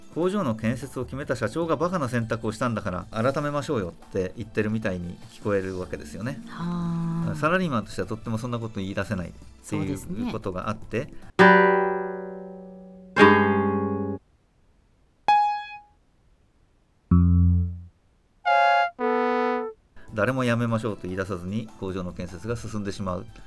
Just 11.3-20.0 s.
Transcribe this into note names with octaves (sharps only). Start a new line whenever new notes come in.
F#3 G4 B4 D5
G2 G#3 C#4 C5
G#5
F2
C5 C#5 F5 G#5
B3 A4